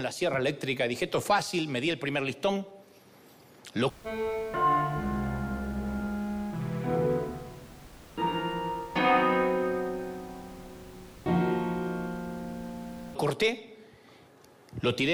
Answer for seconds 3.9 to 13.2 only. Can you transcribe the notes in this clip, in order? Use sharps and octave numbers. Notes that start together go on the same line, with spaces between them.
A3
D3 D#3 F4 F#5
C2 G#3
C3 E3
D2 B3
E3 F3 A#4 A#5
F#3 B3 C4 D#4 F#4
F3 A#3 D#4 F#4